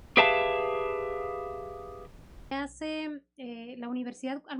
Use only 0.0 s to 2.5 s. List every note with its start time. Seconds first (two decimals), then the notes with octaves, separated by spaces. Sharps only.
0.17 G4 G#4 B4 E5 F5 A5